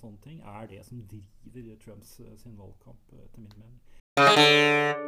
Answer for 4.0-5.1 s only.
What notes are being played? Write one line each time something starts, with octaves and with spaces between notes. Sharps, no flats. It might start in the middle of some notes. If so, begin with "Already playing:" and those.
C#3
G#3
D3